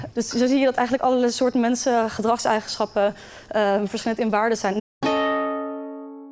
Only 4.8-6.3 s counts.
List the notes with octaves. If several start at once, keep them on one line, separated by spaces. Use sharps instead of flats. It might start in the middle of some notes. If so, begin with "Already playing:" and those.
C#4 A4 D#5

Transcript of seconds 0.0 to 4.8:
Dus zo zie je dat eigenlijk allerlei soorten mensen, gedragseigenschappen uh, verschillend in waarde zijn.